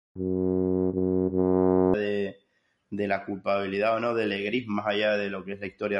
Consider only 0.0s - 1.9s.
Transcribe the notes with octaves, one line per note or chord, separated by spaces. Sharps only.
F#2
F#2
F#2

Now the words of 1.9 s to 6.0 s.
de, de la culpabilidad o no de Legris más allá de lo que es la historia